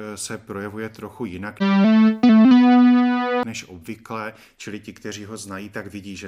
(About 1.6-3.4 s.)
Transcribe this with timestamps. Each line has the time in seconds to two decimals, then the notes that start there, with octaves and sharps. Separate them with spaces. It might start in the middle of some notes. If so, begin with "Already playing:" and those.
Already playing: G3
1.84 A3
2.23 B3
2.29 A3
2.45 C4
2.51 B3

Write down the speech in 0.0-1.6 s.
se projevuje trochu jinak